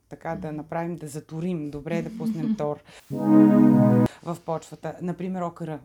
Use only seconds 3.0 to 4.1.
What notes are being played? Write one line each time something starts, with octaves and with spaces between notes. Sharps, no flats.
C#3 G#3 B3 D#4
B2 G#3 B3 D#4